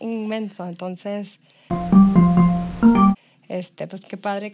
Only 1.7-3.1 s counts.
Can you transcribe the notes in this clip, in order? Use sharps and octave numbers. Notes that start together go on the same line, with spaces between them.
F3
G3
F3
F3
A#3
G3